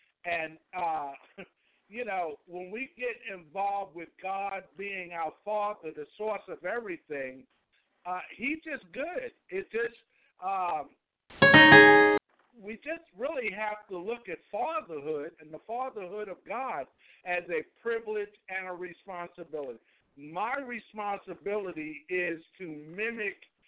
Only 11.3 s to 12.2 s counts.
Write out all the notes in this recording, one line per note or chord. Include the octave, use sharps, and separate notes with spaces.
C#5
D#4
G#4